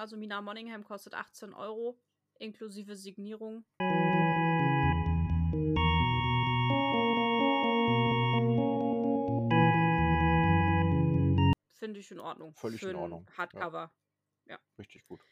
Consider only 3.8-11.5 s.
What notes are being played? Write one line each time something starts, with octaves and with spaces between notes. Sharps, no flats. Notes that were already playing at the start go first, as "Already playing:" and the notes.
Already playing: F#3 G#5 B5
E3
E3
E3
C#3
E2
E2
E2
D#3
E2 A#5 C#6
B2
B2
B2
C#4
A#3
A#3
C#4
A#3
B2
B2
A#3
C#4
A#3
C#4
A#2
E3 G#5 B5
E3
D#2
E3
F#2
E3
C#3
F#2
C#3 A#5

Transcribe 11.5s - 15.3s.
Finde ich in Ordnung. Völlig Für in Ordnung, ja. Hardcover. Richtig gut.